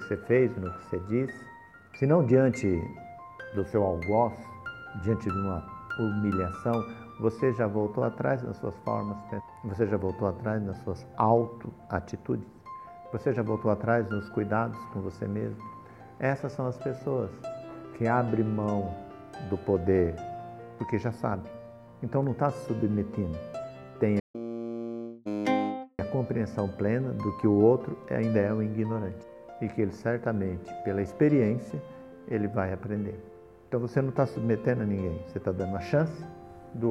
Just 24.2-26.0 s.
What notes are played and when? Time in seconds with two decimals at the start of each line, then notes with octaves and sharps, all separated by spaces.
24.35 A#2
25.26 G#2
25.46 C4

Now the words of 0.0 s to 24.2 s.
que você fez, no que você disse? Se não diante do seu algoz, diante de uma humilhação, você já voltou atrás nas suas formas, você já voltou atrás nas suas auto-atitudes, você já voltou atrás nos cuidados com você mesmo. Essas são as pessoas que abrem mão do poder, porque já sabe. Então não está se submetendo. Tem